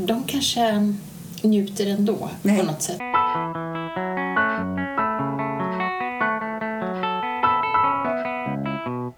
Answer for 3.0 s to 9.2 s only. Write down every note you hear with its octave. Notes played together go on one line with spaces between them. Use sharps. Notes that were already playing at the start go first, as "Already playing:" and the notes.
Already playing: B3
A4 B5 E6
E3
E3
E4
F#3
C#4
A3 C#6 F#6
F#2
C#4
A3 B5 E6
C#3
A3
F#3
F#4
B3
A3 C#6 F#6
A3
A3
F#3
A4
B3
A4 B5 E6
A4
B5 E6
C#4
B3 E5
B3
C#2
E4
B2